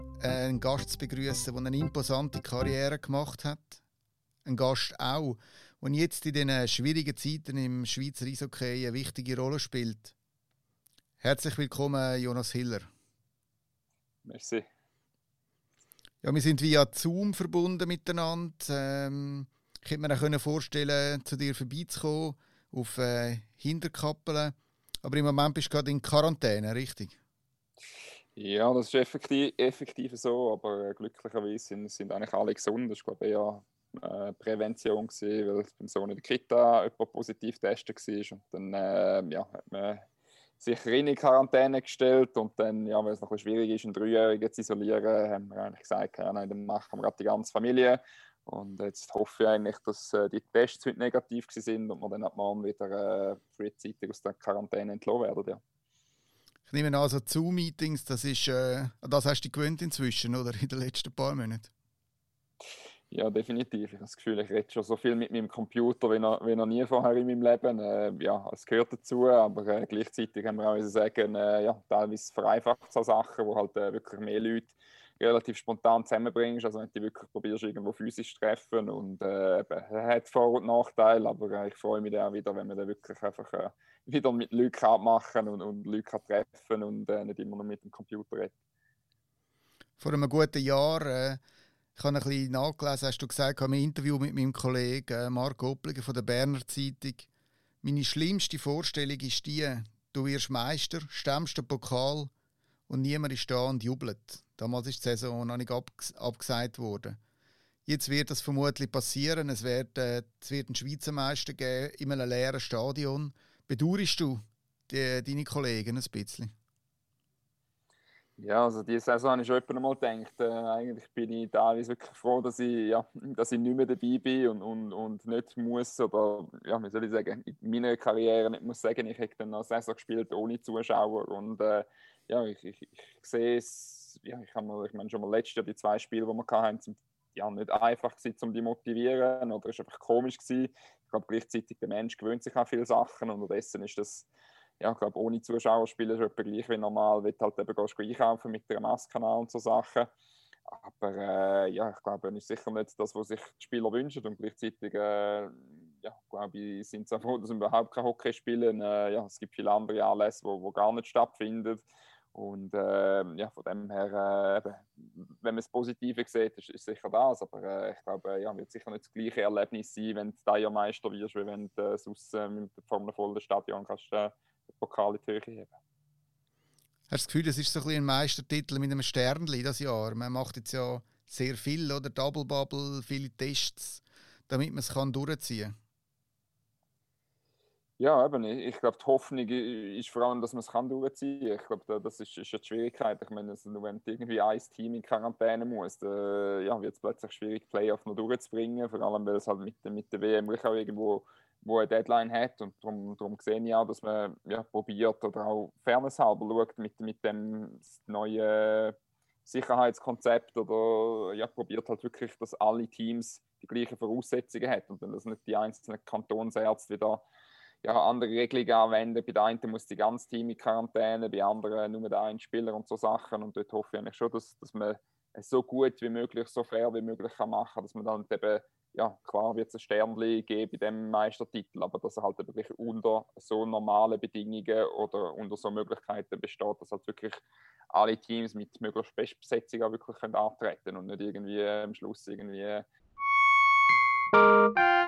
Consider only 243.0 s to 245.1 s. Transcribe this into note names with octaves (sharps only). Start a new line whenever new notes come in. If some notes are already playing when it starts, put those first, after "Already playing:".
C#6
C7
G#3 A#4 D6
F4 G5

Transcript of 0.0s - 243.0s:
einen Gast zu begrüßen, der eine imposante Karriere gemacht hat. Ein Gast auch, der jetzt in diesen schwierigen Zeiten im Schweizer Eishockey eine wichtige Rolle spielt. Herzlich willkommen, Jonas Hiller. Merci. Ja, wir sind via Zoom verbunden miteinander. Ähm, ich hätte mir auch vorstellen zu dir vorbeizukommen auf äh, Hinterkappeln. Aber im Moment bist du gerade in Quarantäne, richtig? Ja, das ist effektiv, effektiv so, aber äh, glücklicherweise sind, sind eigentlich alle gesund. Das war glaube ich eher äh, Prävention, gewesen, weil beim Sohn in der Kita jemand positiv getestet war. Und dann äh, ja, hat man sich in Quarantäne gestellt und dann, ja, weil es noch ein schwierig ist, einen Dreijährigen zu isolieren, haben wir eigentlich gesagt, ja, nein, dann machen wir gerade die ganze Familie. Und jetzt hoffe ich eigentlich, dass äh, die Tests heute negativ sind und wir dann ab morgen wieder äh, frühzeitig aus der Quarantäne entlassen werden. Ja. Ich nehme an, also Zoom-Meetings, das ist, äh, das hast du gewöhnt inzwischen, oder? In den letzten paar Monaten? Ja, definitiv. Ich habe das Gefühl, ich rede schon so viel mit meinem Computer wie noch, wie noch nie vorher in meinem Leben. Äh, ja, es gehört dazu, aber äh, gleichzeitig haben wir auch sagen, äh, ja, teilweise vereinfacht so Sachen, wo halt äh, wirklich mehr Leute relativ spontan zusammenbringst. Also wenn du wirklich probierst, irgendwo physisch zu treffen und äh, hat Vor- und Nachteile, aber äh, ich freue mich auch wieder, wenn wir dann wirklich einfach äh, wieder mit Leuten machen und, und Leute treffen und äh, nicht immer nur mit dem Computer reden. Vor einem guten Jahr, äh, ich habe ein bisschen nachgelesen, hast du gesagt, ich habe ein Interview mit meinem Kollegen äh, Marc Oppliger von der Berner Zeitung. Meine schlimmste Vorstellung ist die, du wirst Meister, stemmst den Pokal und niemand ist da und jubelt. Damals ist die Saison noch nicht abgesagt worden. Jetzt wird das vermutlich passieren. Es wird, äh, es wird einen Schweizer Meister geben in einem leeren Stadion. Bedauerst du die, deine Kollegen ein bisschen? Ja, also diese Saison habe ich schon einmal gedacht. Äh, eigentlich bin ich teilweise wirklich froh, dass ich, ja, dass ich nicht mehr dabei bin und, und, und nicht muss, oder ja, wie soll ich sagen, in meiner Karriere nicht muss sagen, ich habe dann eine Saison gespielt ohne Zuschauer und äh, ja, ich, ich, ich sehe es, ja, ich habe ich meine schon mal letztes Jahr die zwei Spiele, die wir hatten, sind ja nicht einfach gewesen, um die motivieren oder es war einfach komisch gewesen. Ich glaube gleichzeitig der Mensch gewöhnt sich an viele Sachen und unterdessen ist das ja, ich glaube, ohne Zuschauer spielen ist etwa gleich wie normal, wenn halt eben gehst, einkaufen mit einer Maske und so Sachen. Aber äh, ja, ich glaube, es ist sicher nicht das, was sich die Spieler wünschen. Und gleichzeitig äh, ja, glaube ich, sind sie froh, dass sie überhaupt kein Hockey spielen. Äh, ja, es gibt viele andere Anlässe, wo gar nicht stattfinden. Und äh, ja, von dem her, äh, wenn man das Positive sieht, ist, ist sicher das. Aber äh, ich glaube, ja, wird sicher nicht das gleiche Erlebnis sein, wenn du Meister wirst, wie wenn du äh, sonst äh, mit einem vollen Stadion kannst, äh, den Pokal in die Höhe heben Hast du das Gefühl, das ist so ein, Meistertitel mit einem Sternli das Jahr? Man macht jetzt ja sehr viel, oder? Double Bubble, viele Tests, damit man es durchziehen kann. Ja, eben. Ich glaube, die Hoffnung ist vor allem, dass man es durchziehen kann. Ich glaube, das ist, ist die Schwierigkeit. Ich meine, also, wenn irgendwie ein Team in Quarantäne muss, dann ja, wird es plötzlich schwierig, Playoff noch durchzubringen. Vor allem, weil es halt mit, mit der WM auch irgendwo wo eine Deadline hat. Und darum, darum sehe ich auch, dass man ja, probiert oder auch fairnesshalber schaut mit, mit dem neuen Sicherheitskonzept oder ja, probiert halt wirklich, dass alle Teams die gleichen Voraussetzungen haben und dann dass nicht die einzelnen Kantonsärzte wieder ja, andere Regelungen anwenden. Bei der einen muss die ganze Team in Quarantäne, bei anderen nur der ein Spieler und so Sachen. Und dort hoffe ich eigentlich schon, dass, dass man es so gut wie möglich, so fair wie möglich kann machen dass man dann eben, ja, klar wird es ein Sternchen geben bei dem Meistertitel, aber dass er halt wirklich unter so normalen Bedingungen oder unter so Möglichkeiten besteht, dass halt wirklich alle Teams mit möglichst Bestbesetzung auch wirklich können antreten und nicht irgendwie am Schluss irgendwie